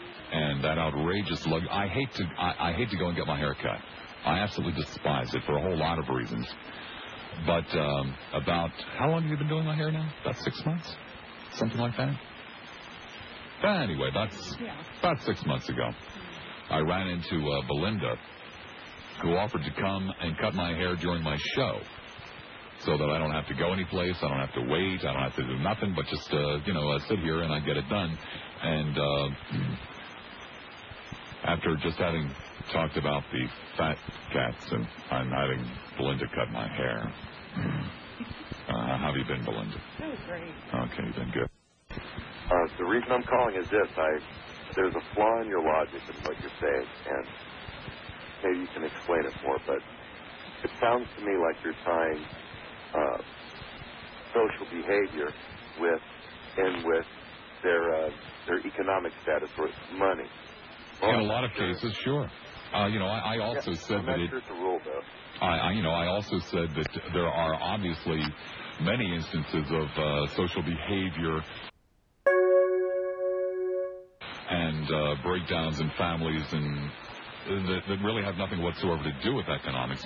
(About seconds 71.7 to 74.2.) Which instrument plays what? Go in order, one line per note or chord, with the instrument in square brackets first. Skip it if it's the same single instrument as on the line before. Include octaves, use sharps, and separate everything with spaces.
[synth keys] F#4 C#5